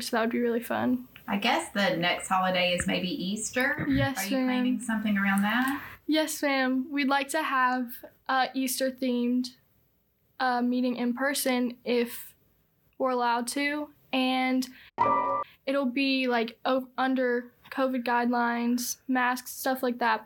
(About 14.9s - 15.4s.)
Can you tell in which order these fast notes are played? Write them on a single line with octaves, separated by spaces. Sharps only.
A#5 B5 D6 C#5